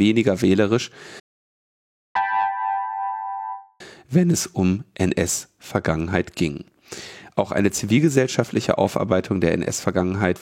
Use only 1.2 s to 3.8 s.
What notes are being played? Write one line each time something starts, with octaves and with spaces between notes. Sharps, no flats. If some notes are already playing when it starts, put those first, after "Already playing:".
G5 A5 B5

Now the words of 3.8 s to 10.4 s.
wenn es um NS-Vergangenheit ging. Auch eine zivilgesellschaftliche Aufarbeitung der NS-Vergangenheit